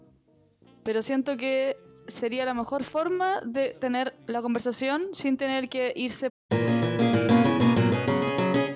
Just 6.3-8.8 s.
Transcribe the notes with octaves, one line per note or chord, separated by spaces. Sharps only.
A#2 E3
A#3 C#4 G#4
E3
A#3 C#4 G#4
A#2 E3
B2 A#3 C#4 G#4
C#3 E3
B2 A#3 C#4 G#4
A#2 F#3
B2 C#4 G#4
C#3 F#3
G#4
C#4
F#3
C#4 G#4